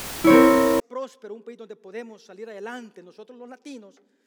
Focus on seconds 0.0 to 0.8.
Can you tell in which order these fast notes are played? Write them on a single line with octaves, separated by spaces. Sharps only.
E4 C#5 C4 A#4